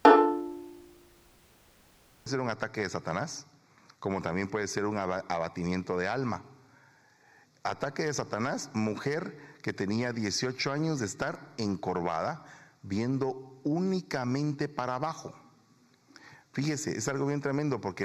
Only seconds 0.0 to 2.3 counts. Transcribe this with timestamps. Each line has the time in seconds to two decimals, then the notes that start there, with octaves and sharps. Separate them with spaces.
0.05 D4 F4 A4